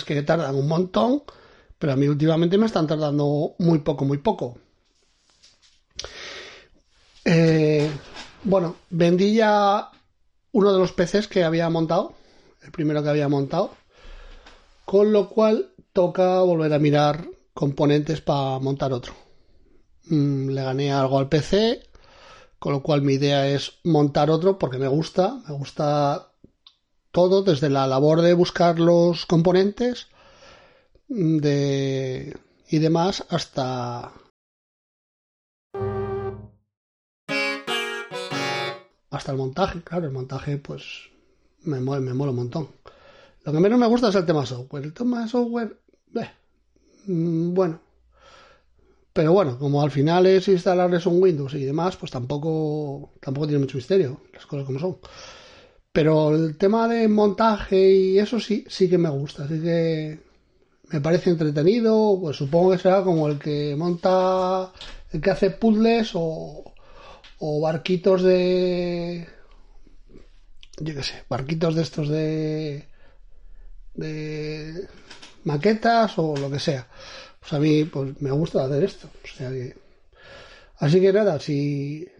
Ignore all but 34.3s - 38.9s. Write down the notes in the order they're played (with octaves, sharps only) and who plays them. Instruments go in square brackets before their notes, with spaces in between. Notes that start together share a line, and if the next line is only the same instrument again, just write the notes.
[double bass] B1 G#2 [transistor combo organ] G4
[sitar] G#3 C#4
A#3 F#4 G#4
F#3 B4
A#2 C#3 F#3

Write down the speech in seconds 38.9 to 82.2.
hasta el montaje. Claro, el montaje pues me mola, me mola un montón. Lo que menos me gusta es el tema software. El tema software, mm, bueno. Pero bueno, como al final es instalarles un Windows y demás, pues tampoco, tampoco tiene mucho misterio, las cosas como son. Pero el tema de montaje y eso sí, sí que me gusta. Así que me parece entretenido. Pues supongo que será como el que monta, el que hace puzzles o, barquitos de. Yo qué sé, barquitos de estos de. de maquetas o lo que sea. Pues a mí pues me gusta hacer esto. O sea que. Así que nada, si,